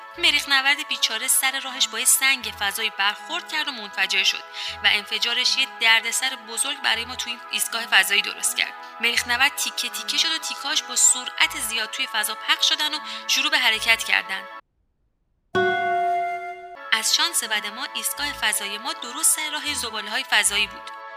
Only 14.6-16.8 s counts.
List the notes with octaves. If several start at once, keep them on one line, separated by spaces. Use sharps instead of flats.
F#4 F5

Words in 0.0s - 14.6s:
مریخ نورد بیچاره سر راهش با سنگ فضایی برخورد کرد و منفجر شد و انفجارش یه دردسر بزرگ برای ما توی این ایستگاه فضایی درست کرد. مریخ نورد تیکه تیکه شد و تیکاش با سرعت زیاد توی فضا پخش شدن و شروع به حرکت کردن.